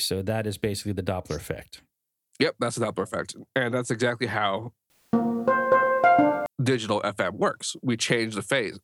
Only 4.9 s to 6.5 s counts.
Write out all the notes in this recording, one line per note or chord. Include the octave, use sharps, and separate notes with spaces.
A#3
C5
C5
F5
D4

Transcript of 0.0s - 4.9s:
So that is basically the Doppler effect. Yep, that's the Doppler effect. And that's exactly how